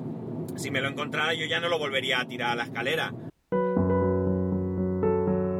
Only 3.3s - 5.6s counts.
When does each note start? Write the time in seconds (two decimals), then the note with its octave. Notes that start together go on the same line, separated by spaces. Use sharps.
3.52 F#3 B4
3.76 F#2
3.90 B4
4.02 F#3
4.27 F#3
4.52 F#3
4.78 F#3
5.03 F#3 A4
5.27 F#3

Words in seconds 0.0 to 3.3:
si me lo encontrara yo ya no lo volvería a tirar a la escalera.